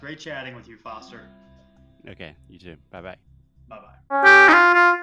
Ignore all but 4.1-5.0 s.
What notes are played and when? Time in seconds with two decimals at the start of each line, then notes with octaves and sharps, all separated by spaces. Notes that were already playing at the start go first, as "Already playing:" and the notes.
Already playing: C#4
4.24 G4
4.48 D#4
4.53 F4
4.74 F4